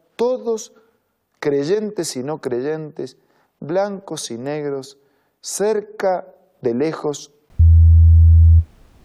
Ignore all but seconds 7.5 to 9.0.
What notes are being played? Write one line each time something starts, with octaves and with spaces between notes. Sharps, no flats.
E2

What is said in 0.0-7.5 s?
todos, creyentes y no creyentes, blancos y negros, cerca de lejos,